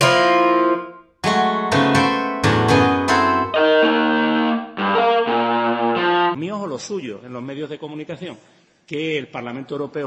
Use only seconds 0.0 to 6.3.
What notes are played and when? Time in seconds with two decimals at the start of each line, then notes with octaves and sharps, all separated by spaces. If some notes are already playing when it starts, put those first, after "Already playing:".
0.01 F3 A#3 E4 F4
1.24 F#3 G#3 A3 F#4
1.71 C#3 F3 A3 B3 D#4 F#4
1.94 A4 B4 C5 E5 F#5 G5
2.43 E2 A2 F#3 D4 G#5 A#5
2.68 F#2 F#3 B3 G#4 D#5
3.08 C4 E4 A4 C5 F#5 A#5
3.54 A#4 D#5
3.83 A#3 D#4
4.78 G2
4.95 A#4 F5
5.27 A#2
5.96 F3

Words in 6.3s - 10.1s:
míos o los suyos, en los medios de comunicación, que el Parlamento Europeo